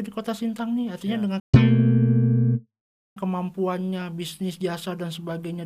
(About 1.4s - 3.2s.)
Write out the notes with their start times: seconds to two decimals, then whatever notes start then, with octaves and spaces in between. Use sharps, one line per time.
1.53 B2 A3 A#3